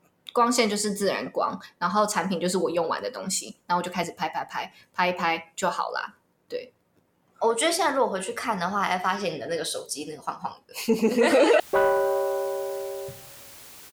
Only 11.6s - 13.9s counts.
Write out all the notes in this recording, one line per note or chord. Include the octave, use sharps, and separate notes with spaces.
G4 C#5 D#5 G5 B5 F#6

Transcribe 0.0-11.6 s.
光线就是自然光，然后产品就是我用完的东西，然后我就开始拍拍拍拍一拍就好啦。我觉得现在如果回去看的话，还会发现你的那个手机那个晃晃的。